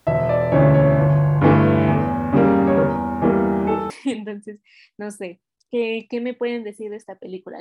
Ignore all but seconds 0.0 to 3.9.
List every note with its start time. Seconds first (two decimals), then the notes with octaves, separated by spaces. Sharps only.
0.07 E1 E5
0.29 D5
0.52 D2 C#3 E3 C#5
0.74 C#5
0.97 G1
1.41 G2 E3 A3
1.88 E2
2.33 C#3 G3 A#3
2.67 C#5
2.77 E2 A#4
3.22 E3 G3 A#3
3.67 A4